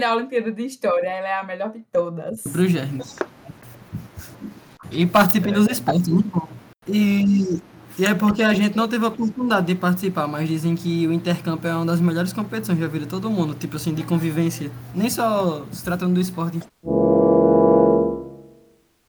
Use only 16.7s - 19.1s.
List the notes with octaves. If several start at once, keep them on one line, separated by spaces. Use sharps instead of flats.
C#2 E3 A#3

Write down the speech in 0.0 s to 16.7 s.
da Olimpíada de História, ela é a melhor de todas. Pro Germes. E participem dos esportes, muito bom. E, e é porque a gente não teve a oportunidade de participar, mas dizem que o intercampo é uma das melhores competições da vida de todo mundo, tipo assim, de convivência. Nem só se tratando do esporte.